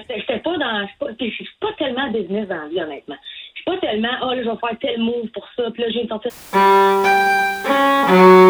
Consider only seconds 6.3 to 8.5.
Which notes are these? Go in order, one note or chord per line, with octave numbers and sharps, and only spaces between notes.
G3
G5
C#4
F#3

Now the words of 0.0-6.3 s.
J'étais pas dans, je suis pas, pas tellement business dans la vie, honnêtement pas tellement, oh là, je vais faire tel move pour ça, puis là, j'ai sorti